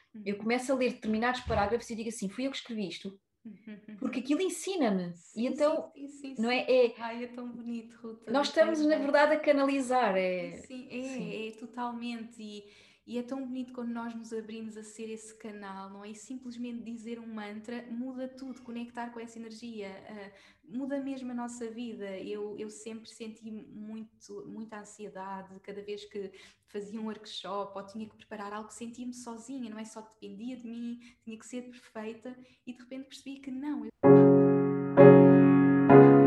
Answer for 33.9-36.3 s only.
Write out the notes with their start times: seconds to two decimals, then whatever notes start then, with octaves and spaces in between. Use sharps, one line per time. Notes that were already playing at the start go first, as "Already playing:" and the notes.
34.03 C#3 F#3 C#4 G#4
34.97 C#3 F#3 C#4 G#4
35.89 C#3 G#3 B3 F4 G#4